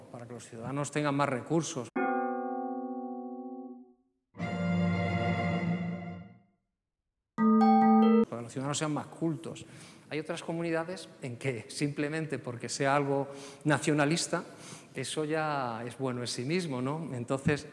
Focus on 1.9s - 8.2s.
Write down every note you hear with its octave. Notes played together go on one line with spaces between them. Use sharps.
B3 C4 F#4
G2 A#2 F3 F5
A3
G5
A3
A#4